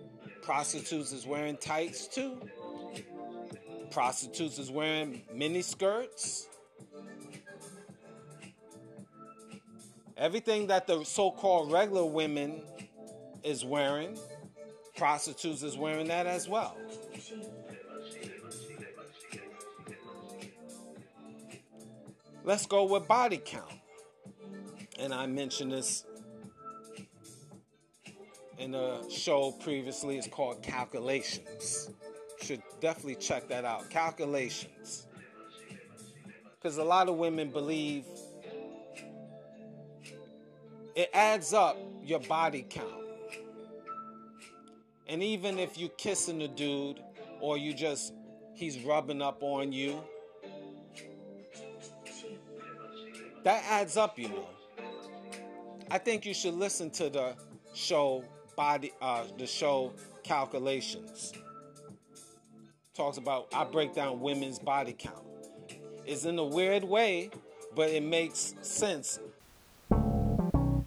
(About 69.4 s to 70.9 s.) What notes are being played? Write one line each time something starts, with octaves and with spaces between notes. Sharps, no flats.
D1 C#2 A3
F3 G3
B1 D#3 C#4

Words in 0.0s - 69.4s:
Prostitutes is wearing tights too. Prostitutes is wearing mini skirts. Everything that the so called regular women is wearing, prostitutes is wearing that as well. Let's go with body count. And I mentioned this in a show previously. It's called Calculations. Should definitely check that out. Calculations. Because a lot of women believe it adds up your body count. And even if you're kissing a dude or you just he's rubbing up on you, that adds up, you know. I think you should listen to the show body uh, the show calculations. Talks about I break down women's body count. It's in a weird way, but it makes sense